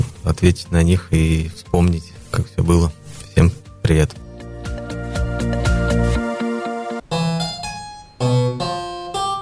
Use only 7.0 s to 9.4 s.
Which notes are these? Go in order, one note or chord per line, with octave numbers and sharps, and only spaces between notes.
E3
F5
G#5
B2
F3
G4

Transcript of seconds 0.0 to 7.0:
ответить на них и вспомнить, как все было. Всем привет.